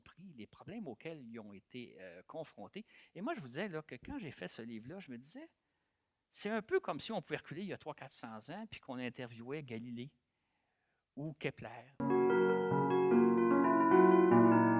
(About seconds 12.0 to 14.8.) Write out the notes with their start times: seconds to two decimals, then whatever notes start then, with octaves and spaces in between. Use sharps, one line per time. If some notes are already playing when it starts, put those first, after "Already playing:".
Already playing: C#3 A#3 C#4
12.10 F#4
12.30 F#3 A#4
12.50 A#4
12.71 C#3
12.90 F#4
13.11 A#3 F4
13.38 F4
13.51 C#4
13.64 E4
13.80 E4
13.91 F#3 F4
14.11 F4
14.31 A#2 E4
14.52 D#4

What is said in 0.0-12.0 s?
pris, les problèmes auxquels ils ont été euh, confrontés. Et moi, je vous disais que quand j'ai fait ce livre-là, je me disais, c'est un peu comme si on pouvait reculer il y a 300-400 ans, puis qu'on interviewait Galilée ou Kepler